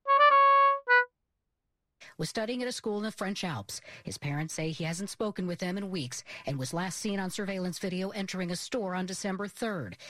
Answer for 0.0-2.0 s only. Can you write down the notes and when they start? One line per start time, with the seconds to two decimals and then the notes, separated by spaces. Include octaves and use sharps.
0.08 C#5
0.19 D5
0.30 C#5
0.89 B4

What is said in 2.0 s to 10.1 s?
was studying at a school in the French Alps. His parents say he hasn't spoken with them in weeks and was last seen on surveillance video entering a store on December 3rd.